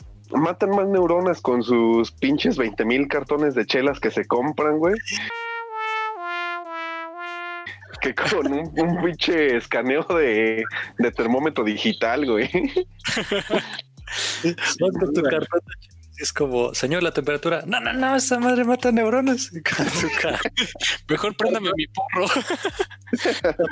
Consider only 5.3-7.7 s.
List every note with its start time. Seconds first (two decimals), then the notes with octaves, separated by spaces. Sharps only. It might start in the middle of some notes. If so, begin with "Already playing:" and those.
Already playing: A#4
5.69 A4
6.16 F4
6.65 E4
7.14 F4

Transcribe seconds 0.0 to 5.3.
matan más neuronas con sus pinches 20 mil cartones de chelas que se compran, güey,